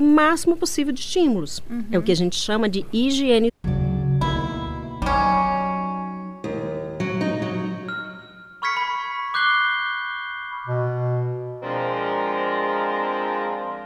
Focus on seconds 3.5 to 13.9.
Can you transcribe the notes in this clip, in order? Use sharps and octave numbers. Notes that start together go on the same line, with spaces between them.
D1 C#3 F#3 D5
D2 B2 A#3 D#4 E4
F#3 G3 C#4 D#4 D#5
D#2
F#3
D#4
F#3
F6
B5 C#6 F6 G#6 B6 C#7
B5
D6 F#6 G6 C7 G7
B2
F3 G#3 C4 D4 F4 A#4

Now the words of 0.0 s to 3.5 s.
máximo possível de estímulos. Uhum. É o que a gente chama de higiene